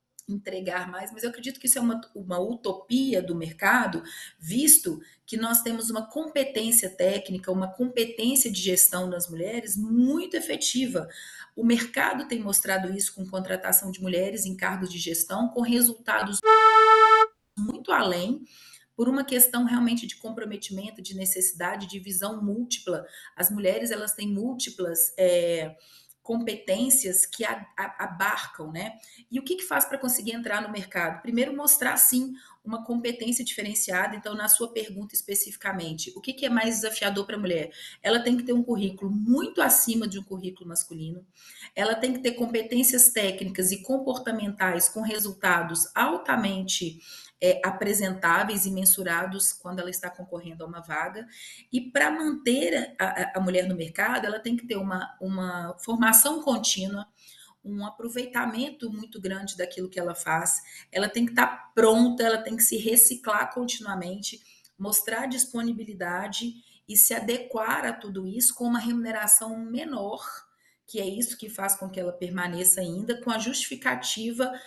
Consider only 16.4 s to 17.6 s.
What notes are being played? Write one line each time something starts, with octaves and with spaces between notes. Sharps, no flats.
A4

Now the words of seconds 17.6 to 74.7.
muito além por uma questão realmente de comprometimento, de necessidade, de visão múltipla. As mulheres elas têm múltiplas é, competências que abarcam, né? E o que, que faz para conseguir entrar no mercado? Primeiro, mostrar sim uma competência diferenciada. Então, na sua pergunta especificamente, o que, que é mais desafiador para a mulher? Ela tem que ter um currículo muito acima de um currículo masculino. Ela tem que ter competências técnicas e comportamentais com resultados altamente é, apresentáveis e mensurados quando ela está concorrendo a uma vaga. E para manter a, a, mulher no mercado, ela tem que ter uma, uma formação contínua, um aproveitamento muito grande daquilo que ela faz. Ela tem que estar tá pronta, ela tem que se reciclar continuamente, mostrar disponibilidade e se adequar a tudo isso com uma remuneração menor que é isso que faz com que ela permaneça ainda com a justificativa